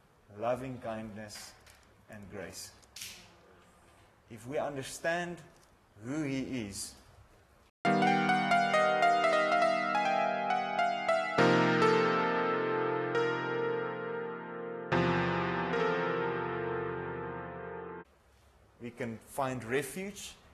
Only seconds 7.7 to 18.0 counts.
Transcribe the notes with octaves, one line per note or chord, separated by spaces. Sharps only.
D#3 G3 B3 F5
F#5
G5
F#5
F5
D#5
F5
E5
D#5
F5
E5
G#5
G5
F#5
F5
E5
C3 F3 A#3 D#4 A#4
A4
A#4
E2 C3 F3
A#4
A4